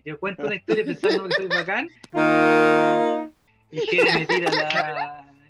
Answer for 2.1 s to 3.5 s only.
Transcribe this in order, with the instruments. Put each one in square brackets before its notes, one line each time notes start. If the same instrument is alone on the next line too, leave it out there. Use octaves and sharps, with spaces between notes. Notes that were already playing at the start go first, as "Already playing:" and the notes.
[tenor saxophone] D#3 [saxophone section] A#3 D#4 F4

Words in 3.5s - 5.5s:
y Jere me tira la,